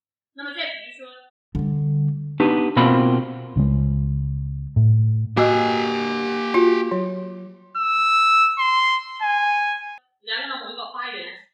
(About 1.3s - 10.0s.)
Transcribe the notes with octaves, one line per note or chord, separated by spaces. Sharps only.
D3 G3
B3 D4 D#4 G4 B4
B2 A#3 C4 F4 F#4 B5
C#2 C#3 G3 G#3
A2
A#3 F#4 G4 D#5 G#5 E6 F#6
F4 F#4
F#3
E6
C6
G#5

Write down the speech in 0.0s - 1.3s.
那么再比如说，